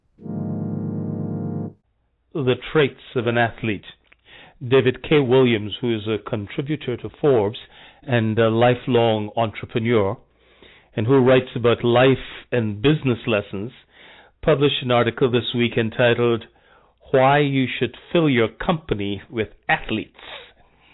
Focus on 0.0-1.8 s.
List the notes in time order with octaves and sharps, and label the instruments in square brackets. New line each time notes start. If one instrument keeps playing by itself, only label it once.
[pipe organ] G#2 D3 D#3 F3 G#3 A#3